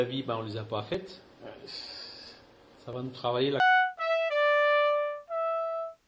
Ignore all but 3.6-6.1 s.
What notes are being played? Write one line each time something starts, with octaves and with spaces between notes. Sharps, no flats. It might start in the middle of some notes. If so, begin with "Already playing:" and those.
Already playing: F#5
E5
D5
E5